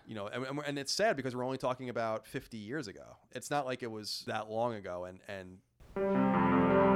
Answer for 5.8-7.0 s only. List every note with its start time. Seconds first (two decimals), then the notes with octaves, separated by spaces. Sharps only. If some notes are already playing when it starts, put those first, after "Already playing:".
5.96 G3
6.15 C3
6.33 F2
6.52 F2
6.70 G3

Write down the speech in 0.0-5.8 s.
you know and, and- and it's sad because we're only talking about 50 years ago it's not like it was that long ago and and